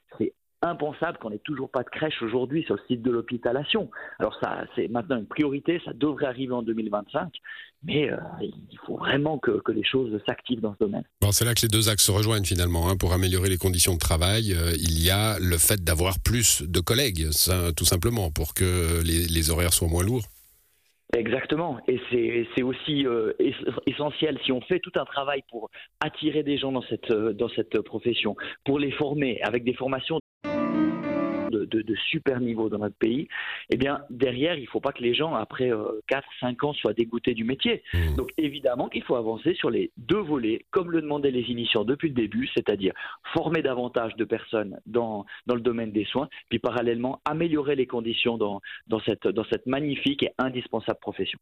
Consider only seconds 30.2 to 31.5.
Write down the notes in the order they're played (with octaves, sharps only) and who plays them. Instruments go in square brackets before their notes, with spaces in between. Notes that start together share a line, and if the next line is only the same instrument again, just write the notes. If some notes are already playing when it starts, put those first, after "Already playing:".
[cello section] D3 F3 A#3 C#4 E4 [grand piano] D4
[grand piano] D#4
[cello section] F#3 A3 C#4 E4 [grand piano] D4
[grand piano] D4